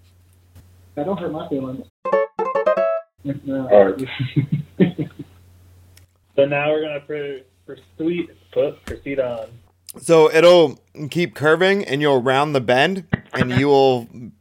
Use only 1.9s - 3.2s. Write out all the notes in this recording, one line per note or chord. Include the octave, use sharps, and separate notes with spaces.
C5
A4 C#5
A4
C5
A4 C#5
C5 D#5
C#5 E5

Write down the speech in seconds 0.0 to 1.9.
That don't hurt my feelings.